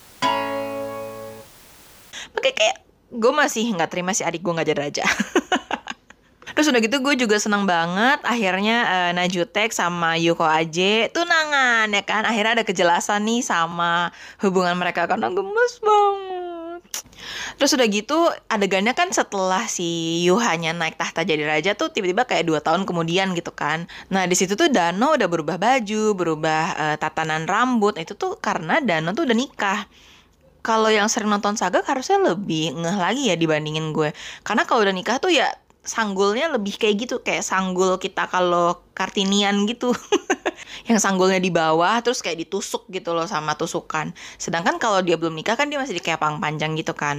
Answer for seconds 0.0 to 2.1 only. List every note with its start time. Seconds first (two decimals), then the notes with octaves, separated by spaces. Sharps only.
0.22 A2 C#4 A#5 B5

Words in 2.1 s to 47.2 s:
Makanya kayak gue masih nggak terima si adik gue nggak jadi raja Terus udah gitu gue juga seneng banget akhirnya uh, Najutek sama Yuko Aje tunangan ya kan akhirnya ada kejelasan nih sama hubungan mereka karena gemes banget. Terus udah gitu adegannya kan setelah si Yuhanya naik tahta jadi raja tuh tiba-tiba kayak dua tahun kemudian gitu kan. Nah di situ tuh Dano udah berubah baju, berubah uh, tatanan rambut. Itu tuh karena Dano tuh udah nikah kalau yang sering nonton saga harusnya lebih ngeh lagi ya dibandingin gue. Karena kalau udah nikah tuh ya sanggulnya lebih kayak gitu, kayak sanggul kita kalau kartinian gitu. yang sanggulnya di bawah terus kayak ditusuk gitu loh sama tusukan. Sedangkan kalau dia belum nikah kan dia masih dikepang panjang gitu kan.